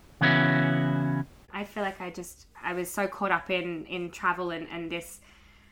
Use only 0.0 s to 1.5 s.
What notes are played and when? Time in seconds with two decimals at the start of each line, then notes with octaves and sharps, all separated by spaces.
0.21 C#3 E3 B3 C#4 E4 F#4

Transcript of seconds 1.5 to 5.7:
I feel like I just I was so caught up in in travel and and this